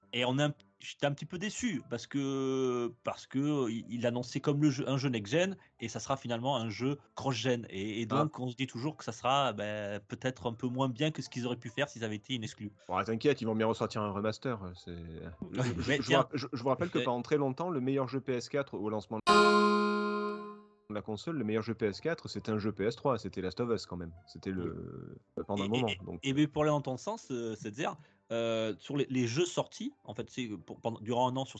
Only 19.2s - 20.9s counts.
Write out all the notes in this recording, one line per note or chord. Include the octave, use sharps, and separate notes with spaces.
G#3 F4